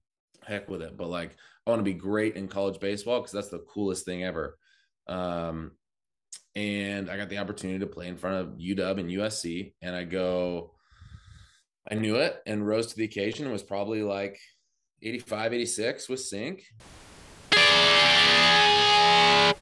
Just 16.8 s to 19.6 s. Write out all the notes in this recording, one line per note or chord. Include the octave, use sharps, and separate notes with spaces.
G#4 D5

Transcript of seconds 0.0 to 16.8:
heck with it. But like I want to be great in college baseball because that's the coolest thing ever. Um, and I got the opportunity to play in front of UW and USC. And I go, I knew it and rose to the occasion. It was probably like 85, 86 with sink.